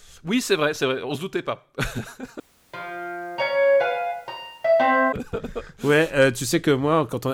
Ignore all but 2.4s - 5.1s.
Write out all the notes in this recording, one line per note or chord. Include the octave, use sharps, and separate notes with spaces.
F3
C#4 C#5 A#5
B4 F5 G#5
A#5
E5
C4 C5 E5